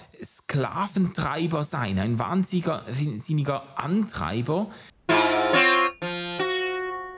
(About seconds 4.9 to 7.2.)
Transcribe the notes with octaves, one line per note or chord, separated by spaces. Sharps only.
G#2 E4 F4
C4 F4 C#5
F3
F#4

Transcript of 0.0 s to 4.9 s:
Sklaventreiber sein, ein wahnsinniger Antreiber,